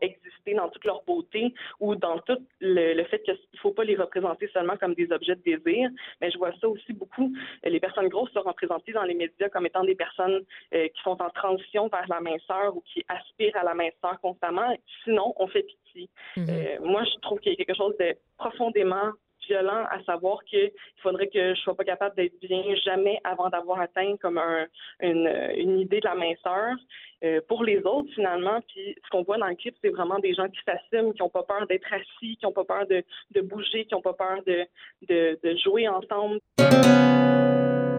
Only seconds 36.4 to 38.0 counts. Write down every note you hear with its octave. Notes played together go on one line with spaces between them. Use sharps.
D2 C#3 F3 C#4
C4
B3 C#4